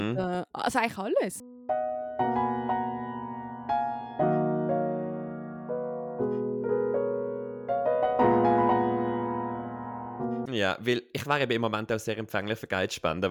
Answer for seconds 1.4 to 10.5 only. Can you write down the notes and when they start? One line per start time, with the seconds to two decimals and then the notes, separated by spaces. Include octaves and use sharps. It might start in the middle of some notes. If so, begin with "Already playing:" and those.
Already playing: B3
1.69 D#5 F#5
2.19 B2 A#3 F#5 A#5
2.36 G#5 B5
2.69 F#5 A#5
3.69 F5 G#5
4.19 D#3 F#3 A#3 D#5 F#5
4.69 C#5 F5
5.69 B4 D#5
6.19 B2 G#3 B3 G#4 B4
6.64 A#4
6.69 G#4 B4
6.94 A#4 C#5
7.69 C#5 F5
7.85 B4 D#5
8.03 D#5 F#5
8.19 A#2 G#3 B3 F#5 A#5
8.44 F5 G#5
8.58 B5
8.69 F#5 A#5
10.19 B2 A#3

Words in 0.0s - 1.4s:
Mhm. Oder, also eigentlich alles.